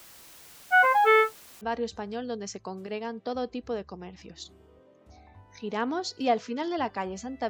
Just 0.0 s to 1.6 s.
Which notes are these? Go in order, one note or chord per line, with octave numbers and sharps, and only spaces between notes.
F#5
C5
G#5
A4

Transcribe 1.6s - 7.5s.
barrio español donde se congregan todo tipo de comercios. Giramos y al final de la calle Santa